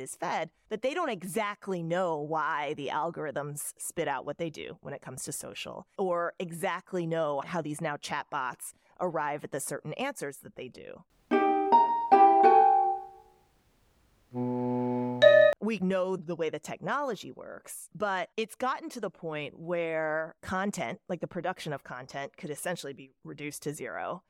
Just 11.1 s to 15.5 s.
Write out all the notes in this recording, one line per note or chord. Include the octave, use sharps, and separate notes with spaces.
D#4 G4
A#5
E4 G4 G5
F#4 A4 G5 G#5
B2
D5 D#5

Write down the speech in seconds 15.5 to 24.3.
We know the way the technology works, but it's gotten to the point where content, like the production of content, could essentially be reduced to zero.